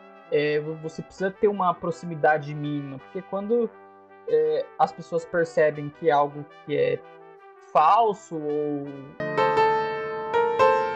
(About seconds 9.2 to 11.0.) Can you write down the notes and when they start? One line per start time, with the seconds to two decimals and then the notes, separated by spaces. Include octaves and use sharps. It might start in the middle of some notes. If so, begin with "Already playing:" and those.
Already playing: D3 F3 A3 D#5
9.38 A4 C5
9.57 A4
10.34 A#4
10.59 A4 C5